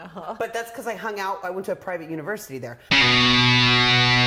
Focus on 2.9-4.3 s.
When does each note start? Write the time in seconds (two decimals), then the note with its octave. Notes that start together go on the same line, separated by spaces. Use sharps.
2.92 C#3
3.01 B2